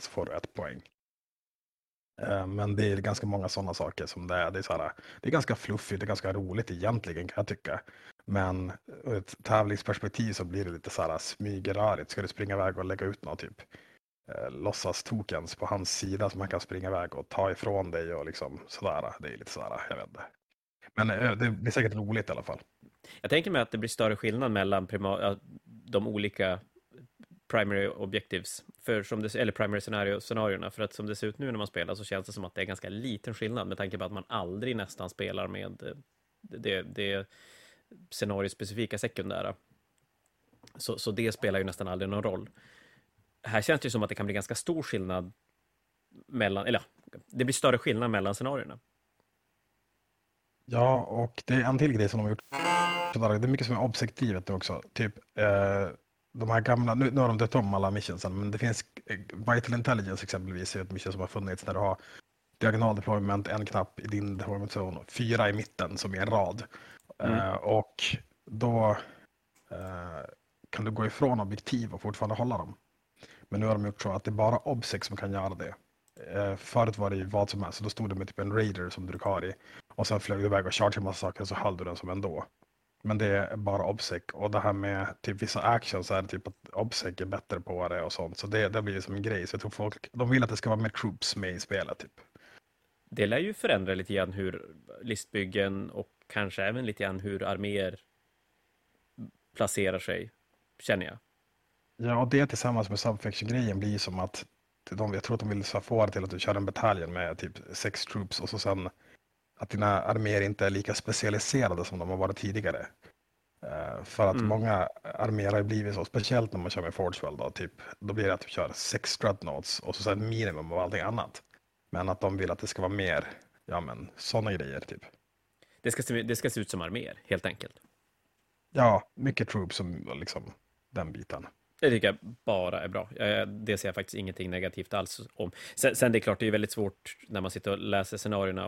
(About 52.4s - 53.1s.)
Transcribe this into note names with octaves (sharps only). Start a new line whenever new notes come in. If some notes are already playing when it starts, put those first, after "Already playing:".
C#3
E3
F3